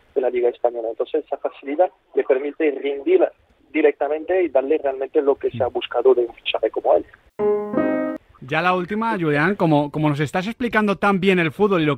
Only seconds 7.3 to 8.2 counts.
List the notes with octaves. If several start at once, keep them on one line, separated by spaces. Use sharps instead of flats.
G#3
C4 D#4